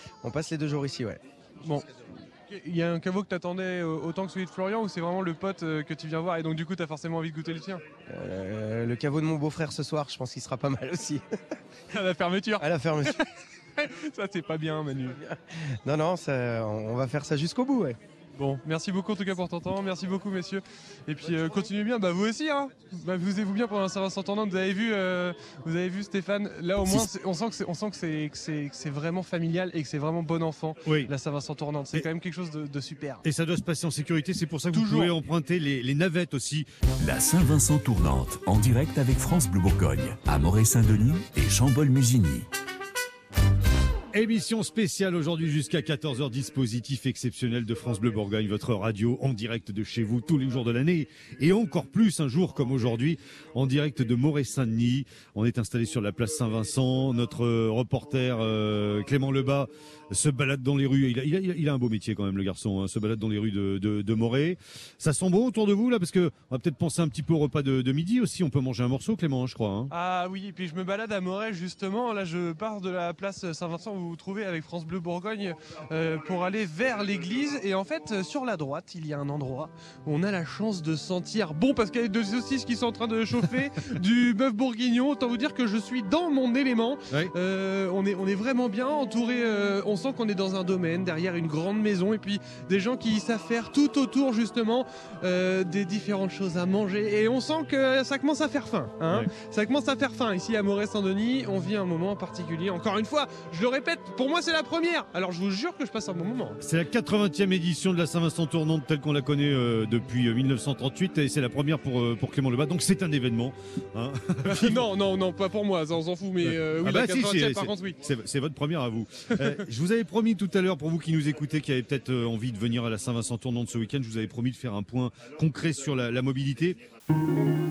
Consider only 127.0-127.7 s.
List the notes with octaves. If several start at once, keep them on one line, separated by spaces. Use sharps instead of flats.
D#3 D#4
C#4 F4
D#4 G#4
D#3 F4
D#4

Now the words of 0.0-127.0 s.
On passe les deux jours ici, ouais. Bon. Il y a un caveau que t'attendais euh, autant que celui de Florian ou c'est vraiment le pote euh, que tu viens voir et donc du coup t'as forcément envie de goûter le tien? Euh, le caveau de mon beau-frère ce soir, je pense qu'il sera pas mal aussi. À la fermeture. À la fermeture. ça c'est pas bien Manu. Non, non, ça, on on va faire ça jusqu'au bout, ouais. Bon, merci beaucoup en tout cas pour ton temps, merci beaucoup messieurs. Et puis euh, continuez bien, bah vous aussi hein. Bah vous vous bien pendant un Saint-Vincent tournant, vous avez vu euh, vous avez vu Stéphane, là au moins on sent que c'est on sent que c'est que c'est que c'est vraiment familial et que c'est vraiment bon enfant. Oui. La Saint-Vincent tournante, c'est quand même quelque chose de, de super. Et ça doit se passer en sécurité, c'est pour ça que vous Toujours. pouvez emprunter les, les navettes aussi. La Saint-Vincent tournante, en direct avec France Bleu Bourgogne, à Moret-Saint-Denis et Chambol-Musigny. Émission spéciale aujourd'hui jusqu'à 14h, dispositif exceptionnel de France Bleu Bourgogne, votre radio en direct de chez vous tous les jours de l'année et encore plus un jour comme aujourd'hui en direct de Moret-Saint-Denis. On est installé sur la place Saint-Vincent, notre euh, reporter euh, Clément Lebas se balade dans les rues, il a, il a, il a un beau métier quand même le garçon, hein, se balade dans les rues de, de, de Moret. Ça sent bon autour de vous là parce que on va peut-être penser un petit peu au repas de, de midi aussi, on peut manger un morceau Clément hein, je crois. Hein. Ah oui, et puis je me balade à Moret justement. Là, je pars de la place Saint-Vincent vous vous trouvez avec France Bleu Bourgogne euh, pour aller vers l'église. Et en fait, euh, sur la droite, il y a un endroit où on a la chance de sentir bon parce qu'il y a deux saucisses qui sont en train de chauffer, du bœuf bourguignon. Autant vous dire que je suis dans mon élément. Euh, on est on est vraiment bien entouré. euh, on sent qu'on est dans un domaine derrière une grande maison et puis des gens qui savent faire tout autour justement des différentes choses à manger. Et on sent que ça commence à faire faim. Hein ça commence à faire faim ici à Moret-Saint-Denis. On vit un moment particulier. Encore une fois, je le répète, pour moi c'est la première. Alors je vous jure que je passe un bon moment. C'est la 80e édition de la Saint-Vincent tournante telle qu'on la connaît euh, depuis euh, 1938 et c'est la première pour euh, pour Clément Lebas. Donc c'est un événement. Hein. non, non, non, pas pour moi, ça on s'en fout. Mais euh, oui, Ah bah la si, 80e, c'est- par contre, oui. C'est c'est votre première à vous. Euh, je vous avais promis tout à l'heure, pour vous qui nous écoutez, qui avez peut-être euh, envie de venir à la Saint-Vincent tournante ce week-end, je vous avais promis de faire un point concret sur la, la mobilité.